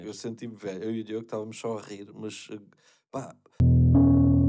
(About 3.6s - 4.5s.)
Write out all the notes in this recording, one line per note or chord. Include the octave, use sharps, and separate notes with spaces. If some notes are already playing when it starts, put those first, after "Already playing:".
Already playing: E2 B2
C#4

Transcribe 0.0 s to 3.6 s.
eu senti-me velho. Eu e o Diogo estávamos só a rir, mas eh, pá,